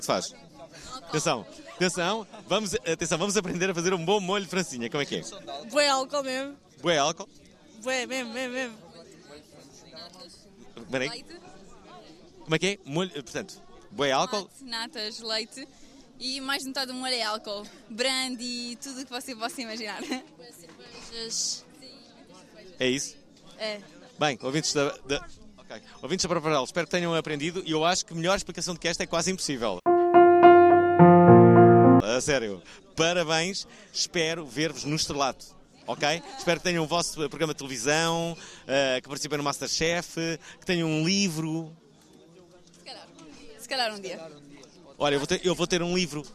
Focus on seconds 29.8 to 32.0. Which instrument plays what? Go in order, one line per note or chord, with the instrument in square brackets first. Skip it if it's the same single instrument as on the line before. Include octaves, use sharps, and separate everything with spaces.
[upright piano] F4
F4
F4
F4
F3
A#2
F4
C4